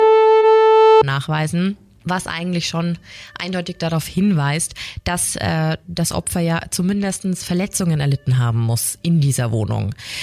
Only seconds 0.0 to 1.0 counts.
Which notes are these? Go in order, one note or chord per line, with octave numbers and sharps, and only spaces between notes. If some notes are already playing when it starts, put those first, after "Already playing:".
Already playing: A4
A4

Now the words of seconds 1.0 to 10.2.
nachweisen was eigentlich schon eindeutig darauf hinweist, dass äh, das Opfer ja zumindestens Verletzungen erlitten haben muss in dieser Wohnung.